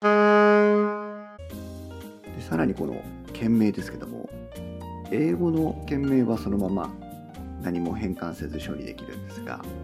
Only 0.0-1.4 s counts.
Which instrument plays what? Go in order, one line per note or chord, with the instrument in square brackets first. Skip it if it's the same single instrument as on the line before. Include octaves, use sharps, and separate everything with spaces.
[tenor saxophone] G#3